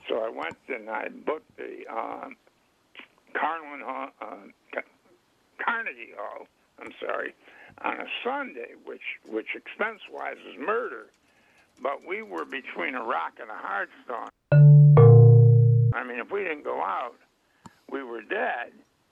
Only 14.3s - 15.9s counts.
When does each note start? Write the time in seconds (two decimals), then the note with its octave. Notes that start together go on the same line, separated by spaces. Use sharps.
14.52 D3
14.97 A#2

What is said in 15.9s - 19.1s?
I mean, if we didn't go out, we were dead.